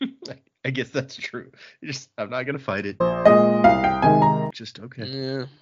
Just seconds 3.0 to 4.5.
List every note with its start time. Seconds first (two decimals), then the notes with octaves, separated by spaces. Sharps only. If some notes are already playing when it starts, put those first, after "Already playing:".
Already playing: A#1 C5
3.25 A#2 G#3 D#5
3.64 C2 F5
3.84 G5
4.02 C3 D#3 G#3 G#5
4.22 A#5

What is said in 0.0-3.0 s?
I guess that's true. Just I'm not gonna fight it.